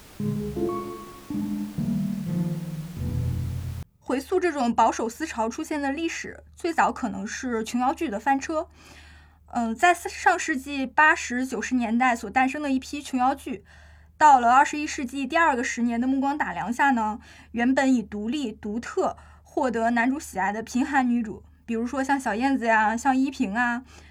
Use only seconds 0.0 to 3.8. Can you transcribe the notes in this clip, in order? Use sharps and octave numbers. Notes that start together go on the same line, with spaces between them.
A#2 D3 G#3
C#2 G#4
G#3 C#4 E4 F4 A4
C#6
G#3 D4
D#3 G3 A3 A#3
D#3 F3
F1 D#2 B2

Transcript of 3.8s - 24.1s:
回溯这种保守思潮出现的历史，最早可能是琼瑶剧的翻车。嗯，在上世纪八十九十年代所诞生的一批琼瑶剧，到了二十一世纪第二个十年的目光打量下呢，原本以独立独特获得男主喜爱的贫寒女主，比如说像小燕子呀，像依萍啊，